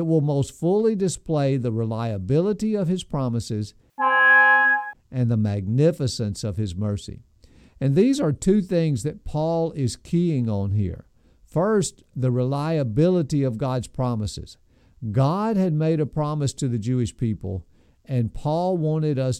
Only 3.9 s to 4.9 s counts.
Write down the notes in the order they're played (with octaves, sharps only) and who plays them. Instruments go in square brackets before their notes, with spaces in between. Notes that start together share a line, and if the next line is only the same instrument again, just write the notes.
[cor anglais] C4 [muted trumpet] G#5